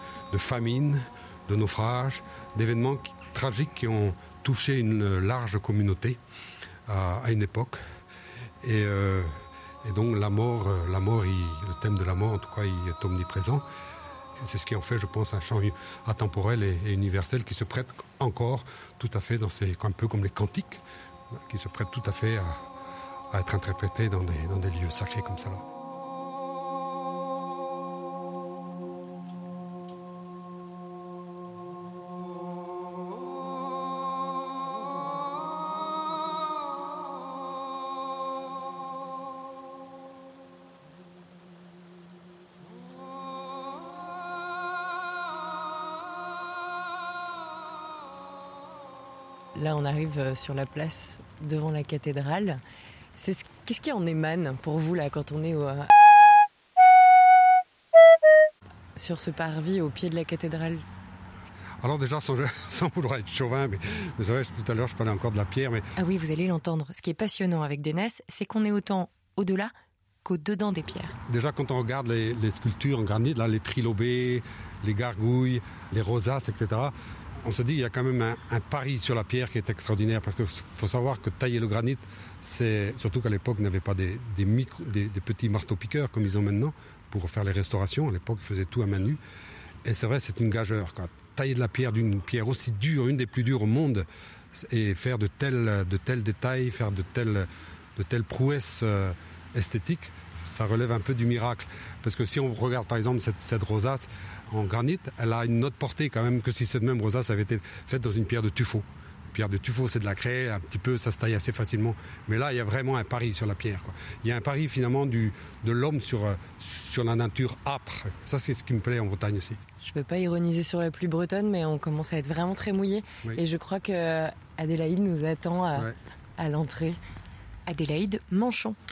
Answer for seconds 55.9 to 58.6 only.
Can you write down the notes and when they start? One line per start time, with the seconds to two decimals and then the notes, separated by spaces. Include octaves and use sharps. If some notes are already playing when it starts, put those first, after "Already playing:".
Already playing: G#5
56.77 F#5
57.94 E5
58.23 D#5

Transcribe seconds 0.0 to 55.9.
de, de famine, de naufrage, d'événements tragiques qui ont touché une large communauté à, une époque. Et, euh, et donc la mort la mort le thème de la mort en tout cas il est omniprésent. C'est ce qui en fait je pense un champ intemporel et, universel qui se prête encore tout à fait dans ces un peu comme les cantiques qui se prêtent tout à fait à, être interprété dans des, dans des lieux sacrés comme cela là, on arrive sur la place devant la cathédrale. Qu'est-ce qui en émane pour vous là quand on est